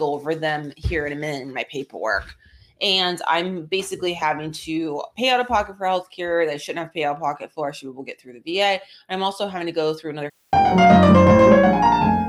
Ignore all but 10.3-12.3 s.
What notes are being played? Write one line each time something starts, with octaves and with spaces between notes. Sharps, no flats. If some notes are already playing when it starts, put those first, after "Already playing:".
E1 G5
F#5
F#3
F5
F#1 D#5
D5
F#1
C5
A1 C5
C5
G3
C#5
A#1 F#5
G#5
A#3 A#5
A5
F1 G#5